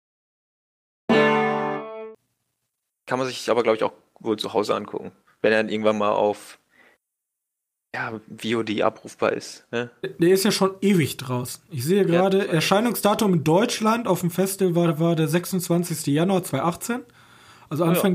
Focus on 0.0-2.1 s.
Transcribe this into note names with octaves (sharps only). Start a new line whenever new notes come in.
D3 G3 A3 B3